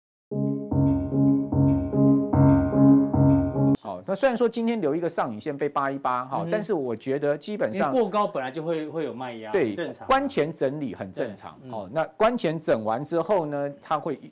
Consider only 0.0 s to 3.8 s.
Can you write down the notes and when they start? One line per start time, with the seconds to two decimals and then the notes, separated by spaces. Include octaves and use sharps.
0.31 C#3 G#3
0.71 C#2
1.12 C#3 G#3
1.52 C#2
1.93 C#3 G#3
2.33 C#2
2.72 C#3 G#3
3.14 C#2
3.53 C#3 G#3 C#4 G#4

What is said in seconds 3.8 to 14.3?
好，那虽然说今天留一个上影线被扒一扒，哈，但是我觉得基本上过高本来就会会有卖压，对，正常。关前整理很正常。好，那关前整完之后呢，它会。